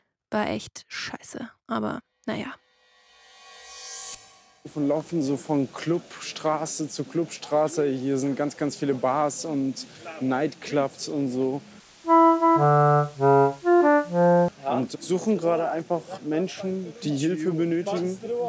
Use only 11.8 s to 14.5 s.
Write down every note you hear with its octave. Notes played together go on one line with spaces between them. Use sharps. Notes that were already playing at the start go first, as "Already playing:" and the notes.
E4
E4
D3
C#3
F4
D4
F3